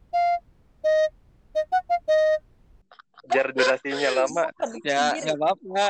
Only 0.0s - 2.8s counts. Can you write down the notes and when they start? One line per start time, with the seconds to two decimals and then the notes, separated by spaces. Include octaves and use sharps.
0.13 F5
0.84 D#5
1.55 D#5
1.72 F#5
1.90 F5
2.08 D#5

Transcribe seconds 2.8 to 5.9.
Biar durasinya lama. ya, nggak apa-apa.